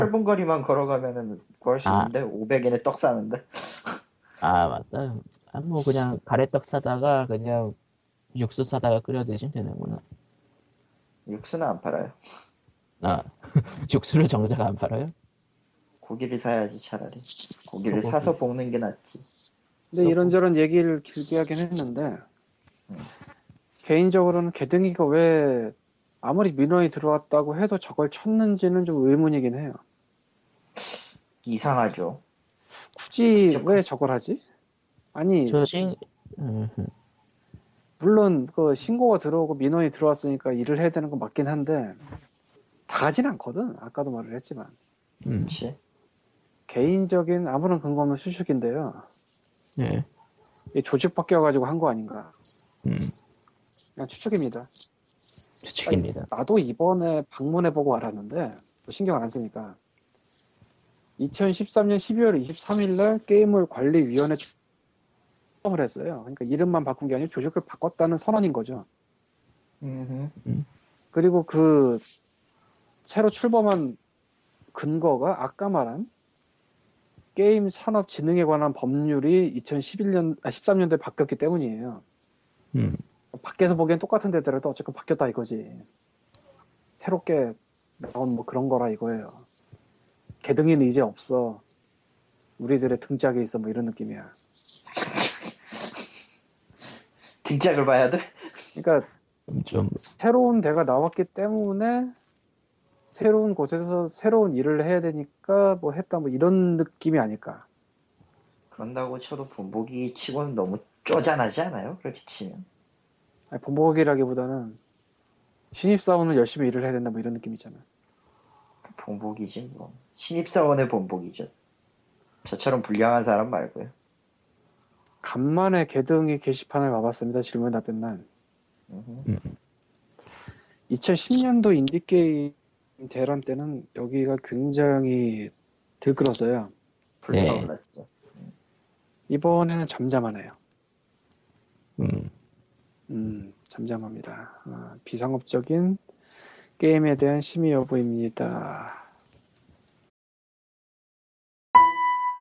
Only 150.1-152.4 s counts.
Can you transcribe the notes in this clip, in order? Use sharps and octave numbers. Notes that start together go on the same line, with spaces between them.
B5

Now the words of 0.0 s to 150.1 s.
8분 거리만 걸어가면은 구할 수 아. 있는데 500엔에 떡 사는데 아 맞다. 아, 뭐 그냥 가래떡 사다가 그냥 육수 사다가 끓여 드시면 되는구나. 육수는 안 팔아요. 아 육수를 정작 안 팔아요? 고기를 사야지 차라리. 고기를 소고기. 사서 볶는 게 낫지. 근데 이런저런 얘기를 길게 하긴 했는데 개인적으로는 개등이가 왜 아무리 민원이 들어왔다고 해도 저걸 쳤는지는 좀 의문이긴 해요. 이상하죠. 굳이 직접 왜 저걸 하지? 아니 저 신, 음, 음. 물론 그 신고가 들어오고 민원이 들어왔으니까 일을 해야 되는 건 맞긴 한데 다 하진 않거든. 아까도 말을 했지만 음, 그렇지. 개인적인 아무런 근거 없는 추측인데요. 예, 이 조직 바뀌어가지고 한 거 아닌가? 음, 그냥 추측입니다. 추측입니다. 나도 이번에 방문해보고 알았는데 뭐 신경 안 쓰니까 2013년 12월 23일 날 게임을 관리위원회 출범을 했어요. 그러니까 이름만 바꾼 게 아니라 조직을 바꿨다는 선언인 거죠. 음흠. 그리고 그 새로 출범한 근거가 아까 말한 게임 산업 진흥에 관한 법률이 2011년 아 13년도에 바뀌었기 때문이에요. 음, 밖에서 보기엔 똑같은 데더라도 어쨌건 바뀌었다 이거지. 새롭게 나온 뭐 그런 거라 이거예요. 개등이는 이제 없어. 우리들의 등짝에 있어 뭐 이런 느낌이야. 등짝을 봐야 돼? 그러니까 좀 새로운 대가 나왔기 때문에 새로운 곳에서 새로운 일을 해야 되니까 뭐 했다 뭐 이런 느낌이 아닐까. 그런다고 쳐도 본보기 치고는 너무 쪼잔하지 않아요? 그렇게 치면. 아니, 본보기라기보다는 신입사원은 열심히 일을 해야 된다 뭐 이런 느낌이잖아. 본보기지 뭐. 신입사원의 본보기죠. 저처럼 불량한 사람 말고요. 간만에 개등이 게시판을 와봤습니다. 질문 답변란. 음흠. 2010년도 인디게임 대란 때는 여기가 굉장히 들끓었어요. 불타올랐죠. 이번에는 잠잠하네요. 음, 음, 잠잠합니다. 아, 비상업적인 게임에 대한 심의 여부입니다.